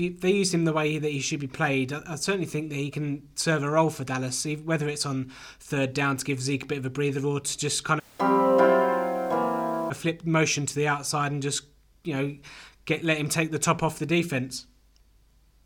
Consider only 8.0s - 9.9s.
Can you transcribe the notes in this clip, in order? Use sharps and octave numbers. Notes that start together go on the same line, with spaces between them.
F3 G3 C4 G4
F#3 E4 F4 G5
E3 A#3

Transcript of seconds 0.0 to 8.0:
you, they use him the way that he should be played, I, I, certainly think that he can serve a role for Dallas. Whether it's on third down to give Zeke a bit of a breather, or to just kind